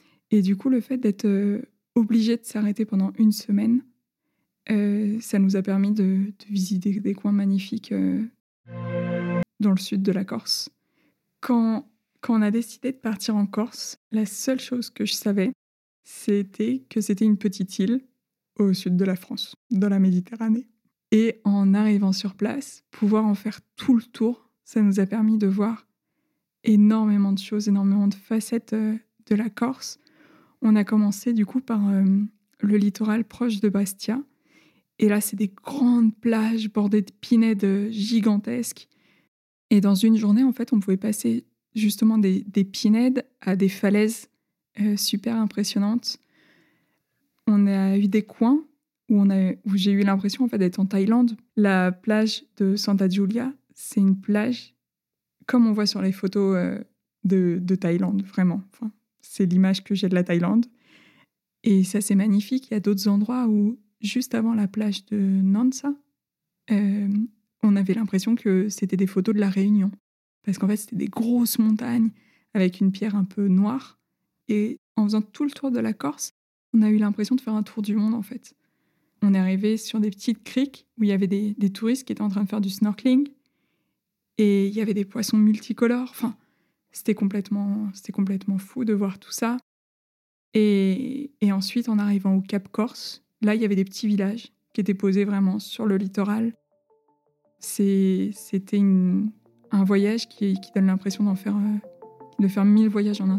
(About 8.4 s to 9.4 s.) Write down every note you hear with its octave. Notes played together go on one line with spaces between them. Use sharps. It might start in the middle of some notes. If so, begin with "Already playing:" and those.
A#2 F3 C5
C5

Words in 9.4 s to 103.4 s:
dans le sud de la Corse. Quand, quand on a décidé de partir en Corse, la seule chose que je savais, c'était que c'était une petite île au sud de la France, dans la Méditerranée. Et en arrivant sur place, pouvoir en faire tout le tour, ça nous a permis de voir énormément de choses, énormément de facettes euh, de la Corse. On a commencé du coup par le littoral proche de Bastia. Et là, c'est des grandes plages bordées de pinèdes gigantesques. Et dans une journée, en fait, on pouvait passer justement des, des pinèdes à des falaises euh, super impressionnantes. On a eu des coins où j'ai eu l'impression en fait, d'être en Thaïlande. La plage de Santa Giulia, c'est une plage comme on voit sur les photos euh, de, de Thaïlande, vraiment. Enfin, c'est l'image que j'ai de la Thaïlande. Et ça, c'est magnifique. Il y a d'autres endroits où, juste avant la plage de Nansa, euh, on avait l'impression que c'était des photos de la Réunion. Parce qu'en fait, c'était des grosses montagnes avec une pierre un peu noire. Et en faisant tout le tour de la Corse, on a eu l'impression de faire un tour du monde, en fait. On est arrivé sur des petites criques où il y avait des, des touristes qui étaient en train de faire du snorkeling. Et il y avait des poissons multicolores. Enfin, c'était complètement, c'était complètement fou de voir tout ça. Et, ensuite, en arrivant au Cap Corse, là, il y avait des petits villages qui étaient posés vraiment sur le littoral. C'était un voyage qui, qui donne l'impression d'en faire, euh, de faire mille voyages en un